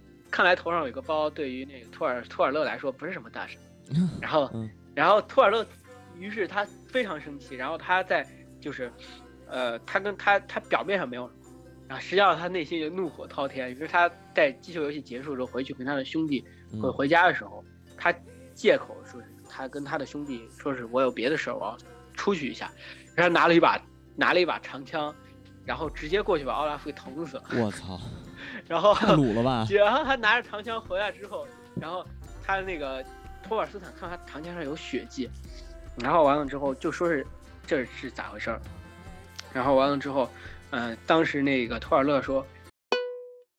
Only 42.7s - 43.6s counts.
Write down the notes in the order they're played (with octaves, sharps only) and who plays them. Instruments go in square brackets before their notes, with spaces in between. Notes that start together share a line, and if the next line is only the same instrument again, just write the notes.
[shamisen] B4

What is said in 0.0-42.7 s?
看来头上有个包，对于那个托尔托尔勒来说不是什么大事。然后，然后托尔勒，于是他非常生气，然后他在就是，呃，他跟他他表面上没有，然后实际上他内心就怒火滔天。于是他在击球游戏结束之后回去跟他的兄弟回回家的时候，他借口说是他跟他的兄弟说是我有别的事儿，我要。出去一下，然后拿了一把拿了一把长枪，然后直接过去把奥拉夫给捅死了。我操！然后太鲁了吧？然后他拿着长枪回来之后，然后他那个托尔斯坦看他长枪上有血迹，然后完了之后就说是这是咋回事儿？然后完了之后，嗯，当时那个托尔勒说，